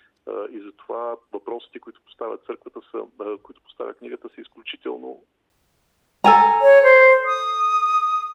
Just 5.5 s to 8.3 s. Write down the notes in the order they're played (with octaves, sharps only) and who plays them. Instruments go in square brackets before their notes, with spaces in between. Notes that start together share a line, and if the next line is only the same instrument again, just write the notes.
[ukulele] A4 G#5 A#5
[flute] C#5
C5
D#6